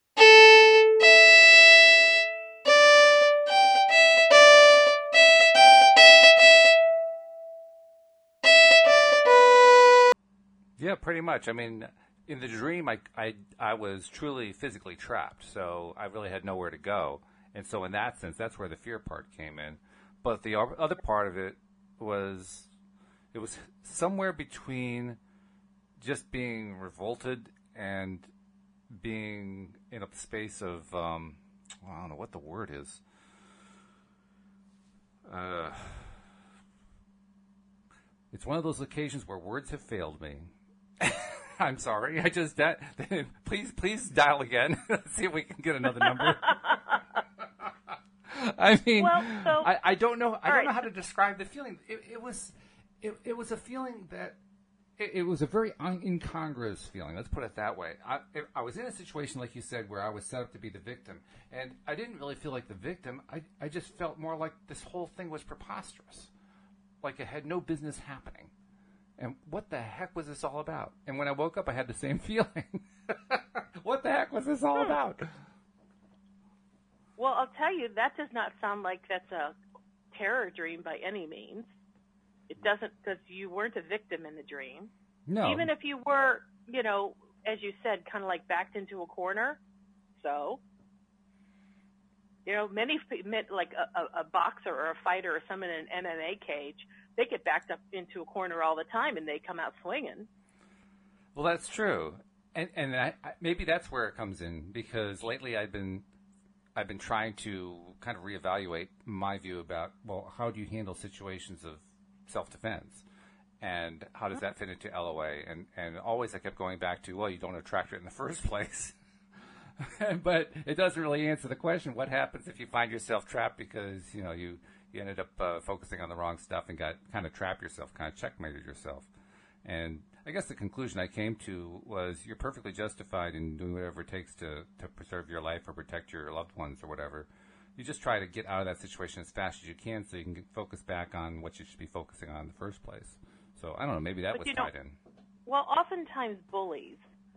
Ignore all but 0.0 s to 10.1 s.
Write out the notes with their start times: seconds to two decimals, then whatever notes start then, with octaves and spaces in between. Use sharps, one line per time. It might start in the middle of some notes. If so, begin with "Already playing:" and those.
0.18 A4
1.01 E5
2.66 D5
3.48 G5
3.90 E5
4.31 D5
5.14 E5
5.55 G5
5.96 E5
6.38 E5
8.44 E5
8.86 D5
9.27 B4